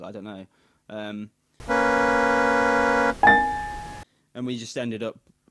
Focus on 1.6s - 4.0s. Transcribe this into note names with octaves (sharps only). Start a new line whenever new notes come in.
A#3 C#4 B4
G#5 A6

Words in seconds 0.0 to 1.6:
I don't know. Um,